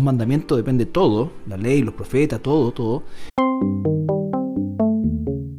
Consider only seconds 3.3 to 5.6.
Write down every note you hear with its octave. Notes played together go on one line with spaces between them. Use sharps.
C4 C6
G2
D#3
G3
C4
G2
A3
D#2
C#3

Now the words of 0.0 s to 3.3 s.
mandamientos depende todo la ley los profetas todo todo